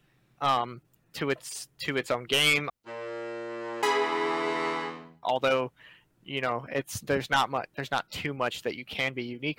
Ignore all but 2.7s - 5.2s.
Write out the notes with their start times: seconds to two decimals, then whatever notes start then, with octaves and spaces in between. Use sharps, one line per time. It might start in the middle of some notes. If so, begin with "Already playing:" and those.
2.87 A#2
3.83 E2 D3 E3 G#4 B5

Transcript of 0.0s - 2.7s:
um, to its to its own game.